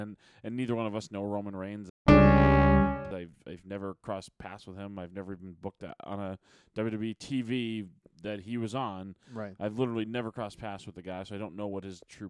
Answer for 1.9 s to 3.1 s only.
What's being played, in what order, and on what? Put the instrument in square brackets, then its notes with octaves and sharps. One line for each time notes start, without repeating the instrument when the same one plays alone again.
[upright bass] C#2 [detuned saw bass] G3 [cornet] C#4 [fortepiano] D4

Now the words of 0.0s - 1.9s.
And, and neither one of us know Roman Reigns.